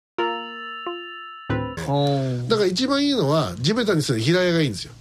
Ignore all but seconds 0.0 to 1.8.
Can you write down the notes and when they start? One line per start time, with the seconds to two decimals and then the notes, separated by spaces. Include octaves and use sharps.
0.18 A#3 F4 A#4 E6 A6 F7
0.87 F4
1.50 D2 A2 D#3 C4 B4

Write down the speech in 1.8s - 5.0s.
あだから一番いいのは地べたにする平屋がいいんですよ。